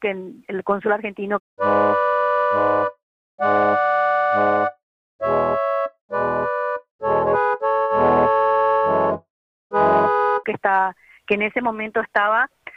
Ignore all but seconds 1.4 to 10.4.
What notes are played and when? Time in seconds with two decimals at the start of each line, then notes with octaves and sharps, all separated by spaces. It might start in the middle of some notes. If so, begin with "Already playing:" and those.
1.60 G#2 G#3 B4 D5
2.51 G#2 G#3
3.40 G#2 G#3 D5 F#5
4.32 G#2 G#3
5.22 E2 B2 G#3 C#5 E5
6.11 E2 B2 G#3 B4 D5
7.02 E2 B2 G#3 A4 C#5
7.26 C#5
7.32 G#4 B4
7.62 A4 C#5
7.93 E2 B2 G#3
8.83 F#2 E3 G#3
9.73 F#2 E3 G#3 G#4 B4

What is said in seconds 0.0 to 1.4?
que el cónsul argentino